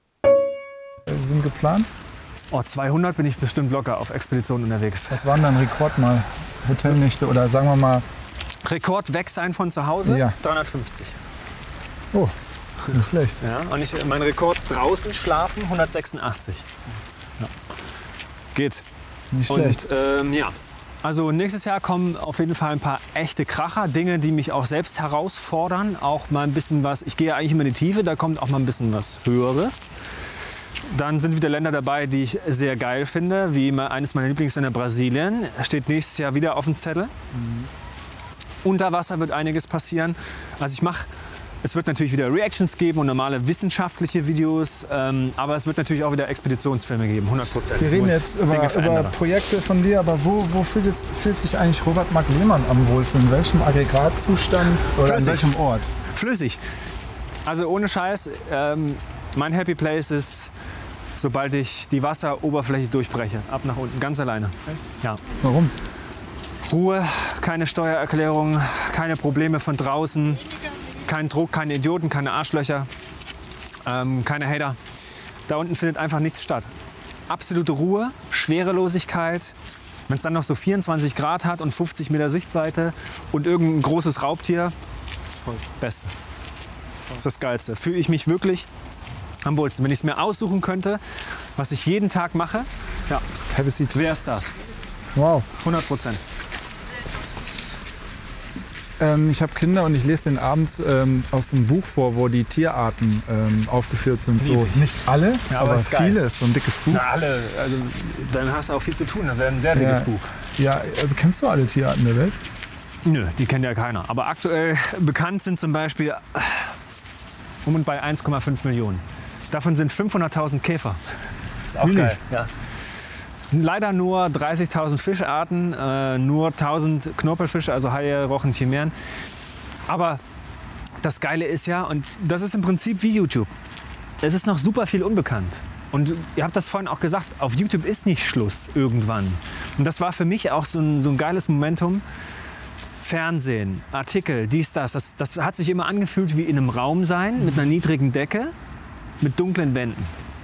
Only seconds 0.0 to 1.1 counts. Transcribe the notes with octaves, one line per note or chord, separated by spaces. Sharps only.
C#5